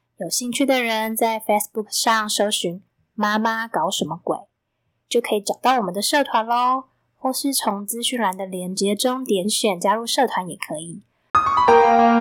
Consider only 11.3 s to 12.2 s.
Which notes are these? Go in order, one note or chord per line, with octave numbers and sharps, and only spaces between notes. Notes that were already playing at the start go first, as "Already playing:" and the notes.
D#6
C#6
B5
A#3 G5 A#5
A#3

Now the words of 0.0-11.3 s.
有兴趣的人在 Facebook 上搜寻 “妈妈搞什么鬼”，就可以找到我们的社团喽。或是从资讯栏的连接中点选加入社团也可以。